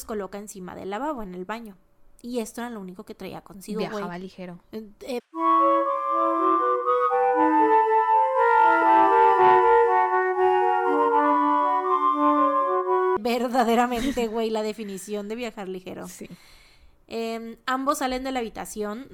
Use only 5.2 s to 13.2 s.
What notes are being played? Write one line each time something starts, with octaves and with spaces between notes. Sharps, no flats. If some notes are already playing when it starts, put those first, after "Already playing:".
E4 B5 C#6
C#5
C#5 C6 D6
E4
F#4
B4
B4 C#6 D#6
B4 G5 A5
D#4 A5 B5
A4
A4
C5
A#4 A5 B5
E4
G4
A#4
F#4
A#4
F#4
F#4
F#4 G#5 A#5
A#4
D4 A#5 C6
A#5 C6
D4 A5 B5
B5 C#6
D4
F#4
D4 C6 D6
D4
C#5
F#4
F#4 B5 C#6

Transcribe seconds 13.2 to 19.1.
verdaderamente, güey, la definición de viajar ligero. Sí. Eh, ambos salen de la habitación,